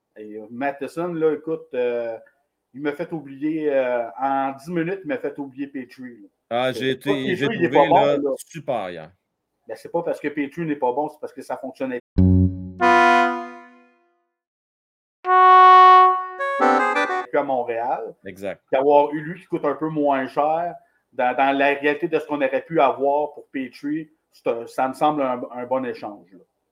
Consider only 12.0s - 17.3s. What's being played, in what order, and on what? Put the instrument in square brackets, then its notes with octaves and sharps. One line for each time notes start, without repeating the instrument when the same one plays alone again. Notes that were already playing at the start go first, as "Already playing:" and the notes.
[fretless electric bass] F#2
[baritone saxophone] B3 [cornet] F4
[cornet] F#4
[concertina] C#5
B3 C4 D4 G4 A4
G#4 C5
D4 B4 G5 A5 D6
F#4